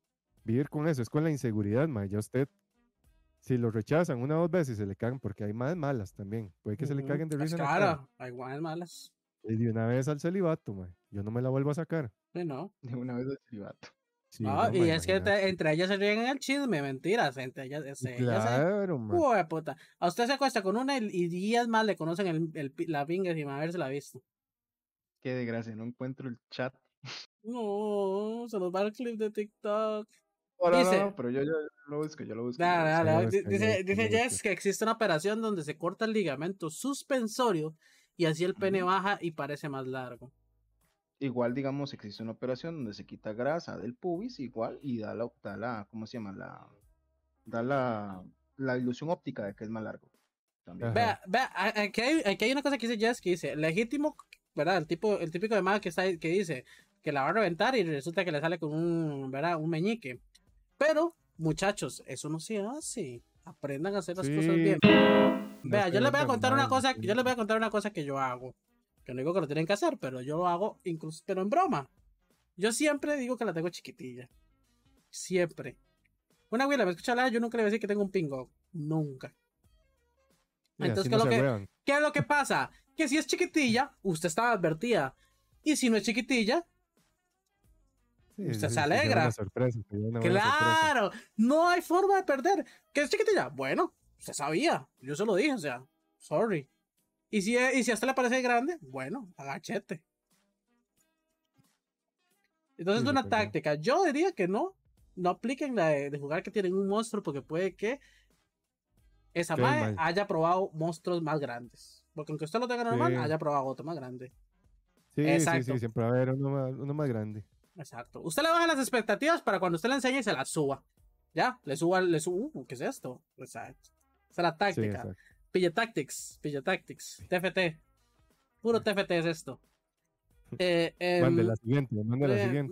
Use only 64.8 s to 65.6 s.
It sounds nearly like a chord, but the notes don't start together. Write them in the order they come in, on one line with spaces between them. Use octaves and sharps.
G#3 E4 C4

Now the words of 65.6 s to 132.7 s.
no Vea, yo les voy a contar una cosa, yo les voy a contar una cosa que yo hago. Que no digo que lo tienen que hacer, pero yo lo hago incluso, pero en broma. Yo siempre digo que la tengo chiquitilla. Siempre. Una güey, la me escucha hablar, yo nunca le voy a decir que tengo un pingo. Nunca. Mira, Entonces, ¿qué es lo que-. ¿Qué es lo que pasa? Que si es chiquitilla, usted está advertida. Y si no es chiquitilla, Sí, usted sí, se alegra. una sorpresa, sería una buena sorpresa. claro, no hay forma de perder. ¿Qué es chiquitilla? Bueno, se sabía. Yo se lo dije, o sea, sorry. Y si, y si a usted le parece grande, bueno, agachete. Entonces Sí, es una verdad. táctica. Yo diría que no. No apliquen la de, de jugar que tienen un monstruo porque puede que esa mal. haya probado monstruos más grandes. Porque aunque usted lo tenga normal, Sí. haya probado otro más grande. Sí, Exacto. sí, sí, siempre va a haber uno más, uno más grande. Exacto. Usted le baja las expectativas para cuando usted le enseñe y se las suba. ¿Ya? Le suba, le suba. uh, ¿Qué es esto? Exacto. Esa es la Sí, táctica. exacto. Pilla Tactics. Pilla Tactics. TFT. Puro TFT es esto. Eh, em, Mande la siguiente, mande la eh, siguiente.